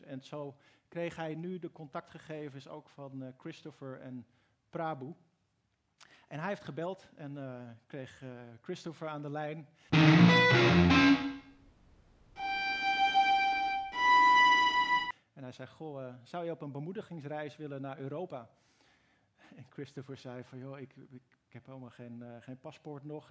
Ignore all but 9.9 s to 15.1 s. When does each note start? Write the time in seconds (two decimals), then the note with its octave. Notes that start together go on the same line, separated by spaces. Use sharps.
9.93 D3 D#3
10.15 A#2 F3
10.29 B4
10.51 B1 F4
10.69 F2
10.91 C#4 C6
12.42 G5
13.97 B5